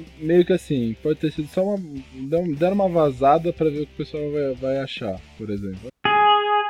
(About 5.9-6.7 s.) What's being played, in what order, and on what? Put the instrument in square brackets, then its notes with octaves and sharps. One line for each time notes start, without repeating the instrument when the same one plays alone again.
[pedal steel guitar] G#4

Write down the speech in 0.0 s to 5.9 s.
Meio que assim, pode ter sido só uma. deram uma vazada para ver o que o pessoal vai, vai achar, por exemplo.